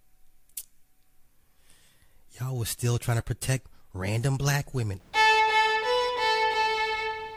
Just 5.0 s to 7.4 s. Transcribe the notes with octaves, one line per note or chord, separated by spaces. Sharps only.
A4
A4
B4
A4
A4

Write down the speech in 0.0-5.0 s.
Y'all was still trying to protect random black women.